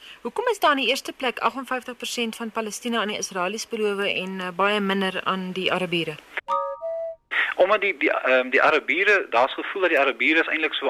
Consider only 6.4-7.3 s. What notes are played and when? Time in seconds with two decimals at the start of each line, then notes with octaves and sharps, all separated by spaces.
6.48 C#5 A#5 D6 D#6
6.81 E5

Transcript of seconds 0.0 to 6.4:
Hoekom is daar in die eerste plek 58% van Palestina aan die Israelies beloof en uh, baie minder aan die Arabiere?